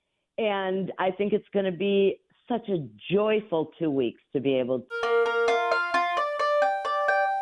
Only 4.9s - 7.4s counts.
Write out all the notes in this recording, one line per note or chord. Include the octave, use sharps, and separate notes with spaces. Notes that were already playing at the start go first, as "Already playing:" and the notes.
Already playing: A#4
A#3
A#4
F4
F5
F4
D5
D5
G5
D5
G5